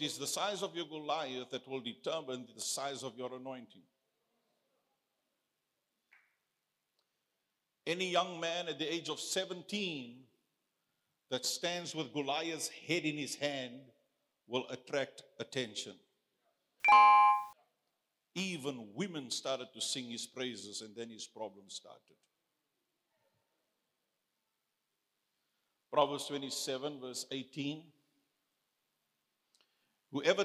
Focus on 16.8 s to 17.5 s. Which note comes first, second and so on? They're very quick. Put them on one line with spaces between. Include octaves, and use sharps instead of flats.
D7 G#5 C6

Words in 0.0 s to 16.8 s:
is the size of your Goliath that will determine the size of your anointing. Any young man at the age of 17 that stands with Goliath's head in his hand will attract attention.